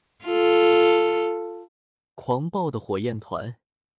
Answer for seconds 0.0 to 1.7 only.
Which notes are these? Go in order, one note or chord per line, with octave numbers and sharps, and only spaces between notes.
F4 A4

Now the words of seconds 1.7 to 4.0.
狂暴的火焰团